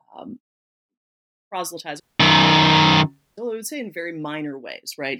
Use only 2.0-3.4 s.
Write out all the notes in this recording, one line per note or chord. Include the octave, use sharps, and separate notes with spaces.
F#2 D#3